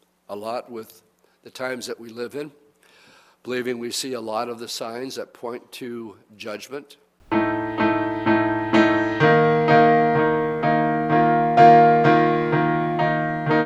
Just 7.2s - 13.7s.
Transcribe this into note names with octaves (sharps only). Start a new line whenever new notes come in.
A2 A3 D#4
A2 A3 D#4
A2 A3 D#4
A2 A3 D#4
D#3 A#3 D#4
D#3 A#3 D#4
D#3 A#3 D#4
D#3 A#3 D#4
D#3 A#3 F4
D#3 A#3 F4
D#3 A#3 F4
D#3 A#3 F4
D#3 A#3 D#4
D#3 A#3 D#4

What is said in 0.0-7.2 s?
a lot with the times that we live in, believing we see a lot of the signs that point to judgment,